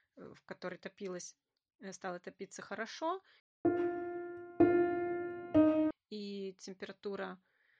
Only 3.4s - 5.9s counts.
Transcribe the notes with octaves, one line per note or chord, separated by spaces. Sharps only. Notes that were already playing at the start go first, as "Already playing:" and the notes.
F4
F4
D#4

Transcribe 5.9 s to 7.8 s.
и температура